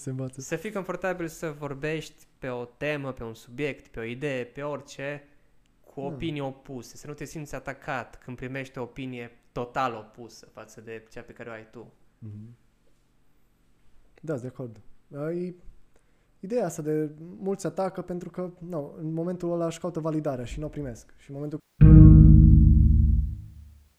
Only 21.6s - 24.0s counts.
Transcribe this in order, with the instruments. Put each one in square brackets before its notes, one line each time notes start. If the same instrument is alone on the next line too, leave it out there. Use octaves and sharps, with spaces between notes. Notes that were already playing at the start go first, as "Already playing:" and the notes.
[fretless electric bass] D1 G#1 D#3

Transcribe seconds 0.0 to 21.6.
se învață. să fii confortabil să vorbești pe o temă, pe un subiect, pe o idee, pe orice, cu Da. opinii opuse, să nu te simți atacat când primești o opinie total opusă față de cea pe care o ai tu. Mhm. Da, sunt de acord. E, ideea asta de mulți se atacă pentru că nu, în momentul ăla își caută validarea și nu o primesc. Și în momentul